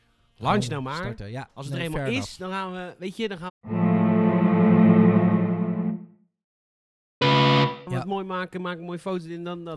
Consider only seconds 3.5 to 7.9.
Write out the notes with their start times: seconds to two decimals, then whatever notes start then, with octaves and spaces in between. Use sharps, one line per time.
3.68 A2 F3 F#3 G#3 A3
7.22 C#3 B4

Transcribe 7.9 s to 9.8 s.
we Ja. het mooi maken. Maken mooie foto's in, dan, dan.